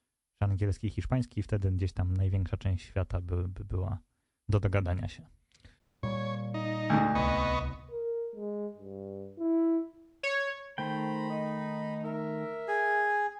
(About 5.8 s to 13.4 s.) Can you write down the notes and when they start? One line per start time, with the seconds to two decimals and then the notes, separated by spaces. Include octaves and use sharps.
6.03 A#2 G3 C#5
6.54 D#4
6.90 D2 G#2
7.15 D1 C2 B3 D#5 C#6
7.91 A#4
8.35 G#3
8.78 G2
9.39 E4
10.23 C#5
10.78 D#3 A3 C5 G5 A#5 B5
11.30 D#4
12.04 A#4 E5
12.68 G#4 G#5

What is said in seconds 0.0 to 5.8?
że angielski i hiszpański wtedy gdzieś tam największa część świata by, by była do dogadania się.